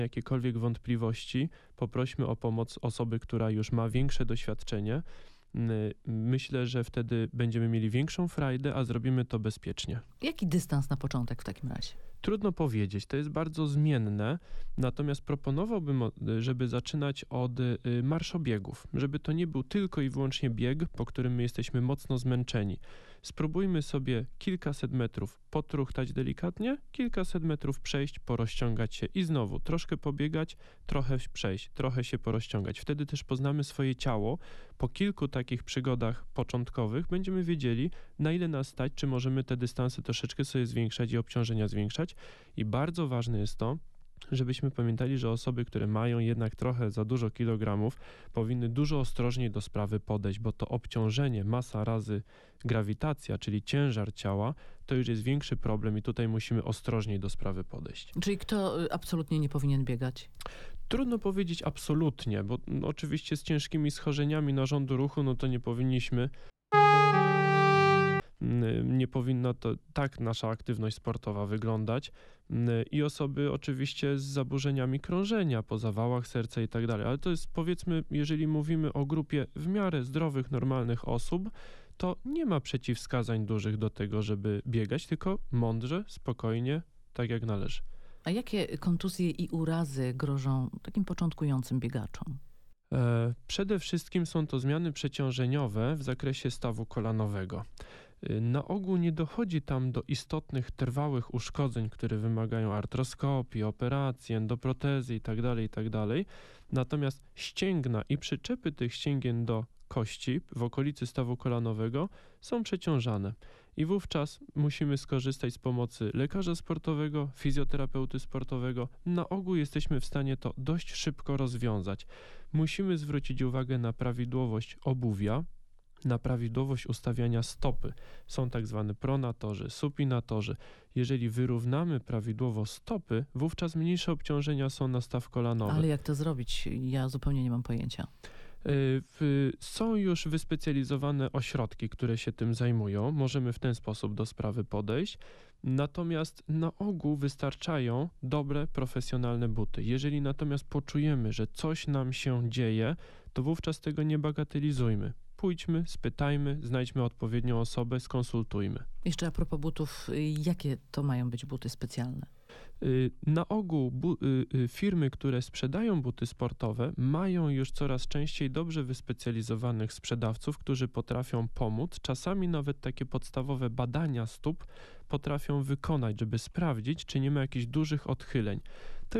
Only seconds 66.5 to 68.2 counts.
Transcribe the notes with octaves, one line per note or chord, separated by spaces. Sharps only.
D3 G#4
D3
F#3 G4
D3
D3
G2
F#3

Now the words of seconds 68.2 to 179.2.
mm, nie powinna to tak nasza aktywność sportowa wyglądać mm, i osoby oczywiście z zaburzeniami krążenia po zawałach serca i tak dalej, ale to jest powiedzmy, jeżeli mówimy o grupie w miarę zdrowych, normalnych osób, to nie ma przeciwwskazań dużych do tego, żeby biegać, tylko mądrze, spokojnie, tak jak należy. A jakie kontuzje i urazy grożą takim początkującym biegaczom? E, przede wszystkim są to zmiany przeciążeniowe w zakresie stawu kolanowego. E, na ogół nie dochodzi tam do istotnych, trwałych uszkodzeń, które wymagają artroskopii, operacji, endoprotezy itd., tak itd. Tak Natomiast ścięgna i przyczepy tych ścięgien do kości w okolicy stawu kolanowego są przeciążane i wówczas musimy skorzystać z pomocy lekarza sportowego, fizjoterapeuty sportowego. Na ogół jesteśmy w stanie to dość szybko rozwiązać. Musimy zwrócić uwagę na prawidłowość obuwia, na prawidłowość ustawiania stopy. Są tak zwane pronatorzy, supinatorzy. Jeżeli wyrównamy prawidłowo stopy, wówczas mniejsze obciążenia są na staw kolanowy. Ale jak to zrobić? Ja zupełnie nie mam pojęcia. Są już wyspecjalizowane ośrodki, które się tym zajmują. Możemy w ten sposób do sprawy podejść. Natomiast na ogół wystarczają dobre, profesjonalne buty. Jeżeli natomiast poczujemy, że coś nam się dzieje, to wówczas tego nie bagatelizujmy. Pójdźmy, spytajmy, znajdźmy odpowiednią osobę, skonsultujmy. Jeszcze a propos butów, jakie to mają być buty specjalne? Y, na ogół y, y, firmy, które sprzedają buty sportowe, mają już coraz częściej dobrze wyspecjalizowanych sprzedawców, którzy potrafią pomóc. Czasami nawet takie podstawowe badania stóp potrafią wykonać, żeby sprawdzić, czy nie ma jakichś dużych odchyleń. To